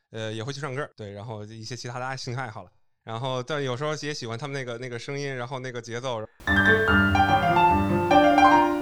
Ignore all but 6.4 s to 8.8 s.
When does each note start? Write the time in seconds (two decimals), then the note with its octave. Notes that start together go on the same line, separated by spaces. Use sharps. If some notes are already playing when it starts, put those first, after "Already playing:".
6.47 G2 A6
6.56 G6
6.66 A3 A6
6.88 G2 F6
7.09 G2
7.15 G5
7.29 A1 G5
7.43 F5
7.49 F3
7.56 A5
7.70 G2
7.89 F3
8.11 D4 G5
8.24 F5
8.31 D4
8.38 G5
8.44 C6
8.51 F4 A#5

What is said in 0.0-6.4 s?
呃，也会去唱歌，对。然后一些其他的兴趣爱好了。然后但有时候也喜欢他们那个那个声音，然后那个节奏。